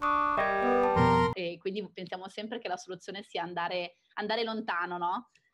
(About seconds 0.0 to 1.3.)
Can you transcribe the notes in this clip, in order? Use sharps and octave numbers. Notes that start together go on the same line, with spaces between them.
D4 C#6 D#6
G3 G4 A#4 D#5 E5 G#6
B3 B4
A5
F2 B2 A#4 A#5 C6